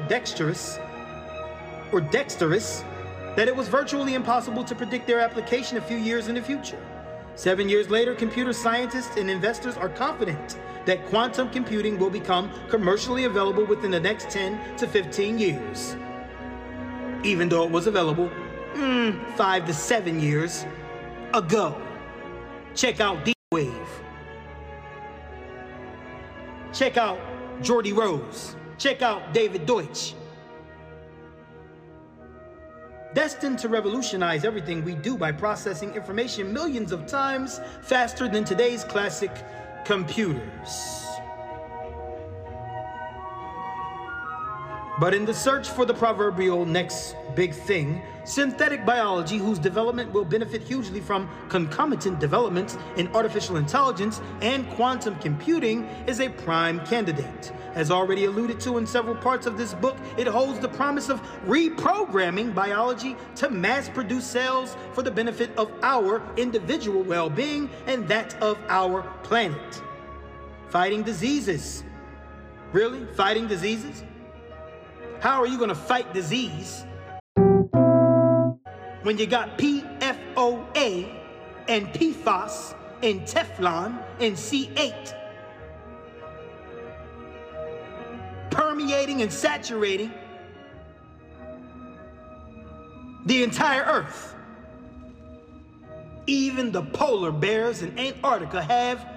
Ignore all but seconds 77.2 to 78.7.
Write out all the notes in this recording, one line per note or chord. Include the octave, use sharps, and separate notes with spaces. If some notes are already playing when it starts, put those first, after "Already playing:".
E2 A#2 F#3 G4
B2 C4 E4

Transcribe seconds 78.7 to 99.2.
when you got PFOA and PFAS and Teflon and C8 permeating and saturating the entire earth? Even the polar bears in Antarctica have